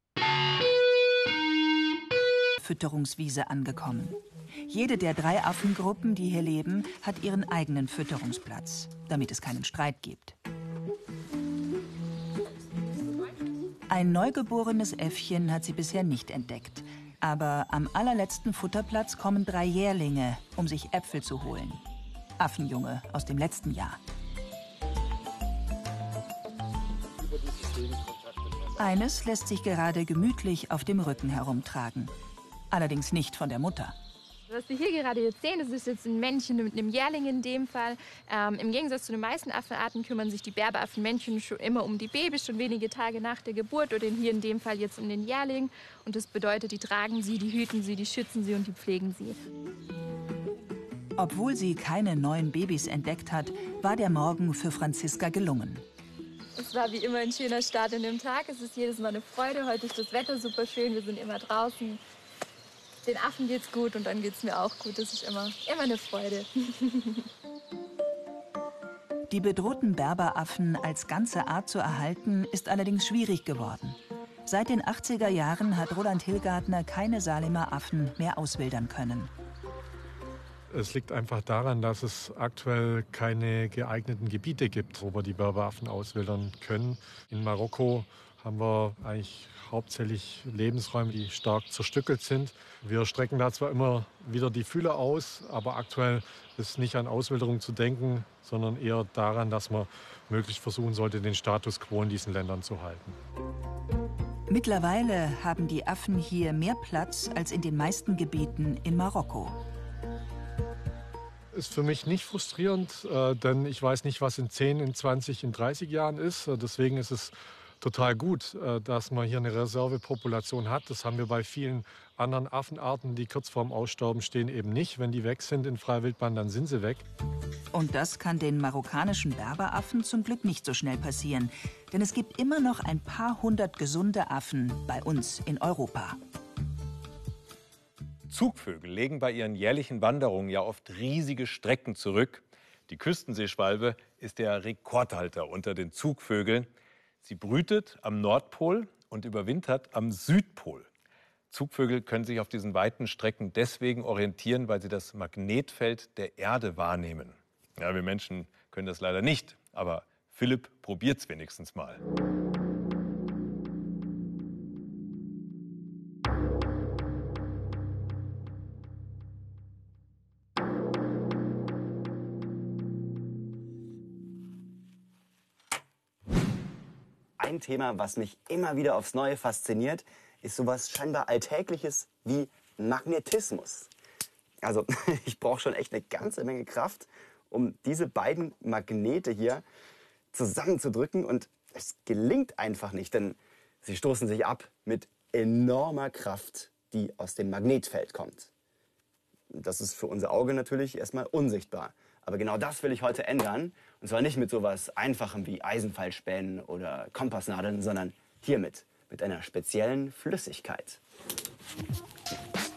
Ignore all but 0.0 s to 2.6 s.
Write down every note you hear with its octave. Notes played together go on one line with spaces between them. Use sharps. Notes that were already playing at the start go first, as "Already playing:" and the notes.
F#4 A5
B4
D#4
B4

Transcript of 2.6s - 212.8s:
Fütterungswiese angekommen. Jede der drei Affengruppen, die hier leben, hat ihren eigenen Fütterungsplatz, damit es keinen Streit gibt. Ein neugeborenes Äffchen hat sie bisher nicht entdeckt. Aber am allerletzten Futterplatz kommen drei Jährlinge, um sich Äpfel zu holen. Affenjunge aus dem letzten Jahr. Eines lässt sich gerade gemütlich auf dem Rücken herumtragen. Allerdings nicht von der Mutter. Was wir hier gerade jetzt sehen, das ist jetzt ein Männchen mit einem Jährling in dem Fall. Ähm, Im Gegensatz zu den meisten Affenarten kümmern sich die Berberaffenmännchen schon immer um die Babys, schon wenige Tage nach der Geburt oder hier in dem Fall jetzt um den Jährling. Und das bedeutet, die tragen sie, die hüten sie, die schützen sie und die pflegen sie. Obwohl sie keine neuen Babys entdeckt hat, war der Morgen für Franziska gelungen. Es war wie immer ein schöner Start in dem Tag. Es ist jedes Mal eine Freude. Heute ist das Wetter super schön. Wir sind immer draußen. Den Affen geht's gut und dann geht's mir auch gut. Das ist immer, immer eine Freude. Die bedrohten Berberaffen als ganze Art zu erhalten, ist allerdings schwierig geworden. Seit den 80er Jahren hat Roland Hillgartner keine Salemer Affen mehr auswildern können. Es liegt einfach daran, dass es aktuell keine geeigneten Gebiete gibt, wo wir die Berberaffen auswildern können. In Marokko haben wir eigentlich hauptsächlich Lebensräume, die stark zerstückelt sind. Wir strecken da zwar immer wieder die Fühler aus, aber aktuell ist nicht an Auswilderung zu denken, sondern eher daran, dass man möglichst versuchen sollte, den Status quo in diesen Ländern zu halten. Mittlerweile haben die Affen hier mehr Platz als in den meisten Gebieten in Marokko ist für mich nicht frustrierend, äh, denn ich weiß nicht, was in 10, in 20, in 30 Jahren ist. Äh, deswegen ist es total gut, äh, dass man hier eine Reservepopulation hat. Das haben wir bei vielen anderen Affenarten, die kurz vorm Aussterben stehen, eben nicht. Wenn die weg sind in freier Wildbahn, dann sind sie weg. Und das kann den marokkanischen Berberaffen zum Glück nicht so schnell passieren. Denn es gibt immer noch ein paar hundert gesunde Affen bei uns in Europa. Zugvögel legen bei ihren jährlichen Wanderungen ja oft riesige Strecken zurück. Die Küstenseeschwalbe ist der Rekordhalter unter den Zugvögeln. Sie brütet am Nordpol und überwintert am Südpol. Zugvögel können sich auf diesen weiten Strecken deswegen orientieren, weil sie das Magnetfeld der Erde wahrnehmen. Ja, wir Menschen können das leider nicht, aber Philipp probiert es wenigstens mal. Ein Thema, was mich immer wieder aufs Neue fasziniert, ist sowas scheinbar Alltägliches wie Magnetismus. Also ich brauche schon echt eine ganze Menge Kraft, um diese beiden Magnete hier zusammenzudrücken. Und es gelingt einfach nicht, denn sie stoßen sich ab mit enormer Kraft, die aus dem Magnetfeld kommt. Das ist für unser Auge natürlich erstmal unsichtbar. Aber genau das will ich heute ändern. Und zwar nicht mit sowas Einfachem wie Eisenpfeilspänen oder Kompassnadeln, sondern hiermit, mit einer speziellen Flüssigkeit.